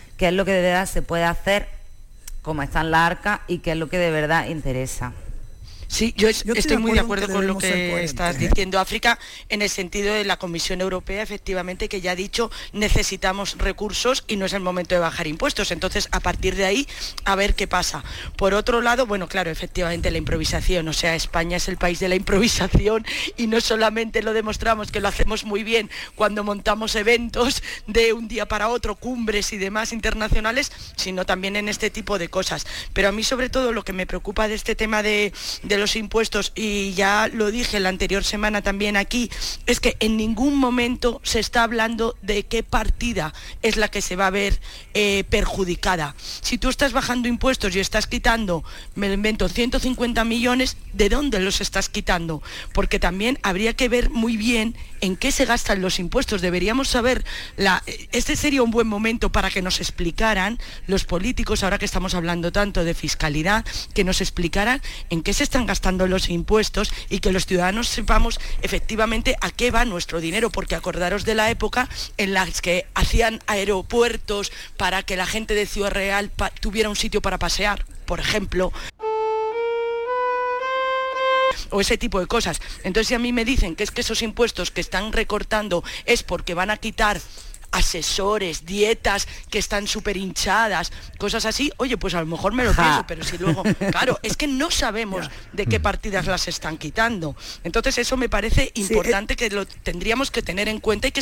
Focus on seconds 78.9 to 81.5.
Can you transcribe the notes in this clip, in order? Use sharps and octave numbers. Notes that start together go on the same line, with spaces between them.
A4
A#4
B4
C5
C5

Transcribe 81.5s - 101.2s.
o ese tipo de cosas. Entonces, si a mí me dicen que es que esos impuestos que están recortando es porque van a quitar asesores, dietas que están súper hinchadas, cosas así, oye, pues a lo mejor me lo pienso, pero si luego, claro, es que no sabemos de qué partidas las están quitando. Entonces eso me parece eh, importante que lo tendríamos que tener en cuenta y que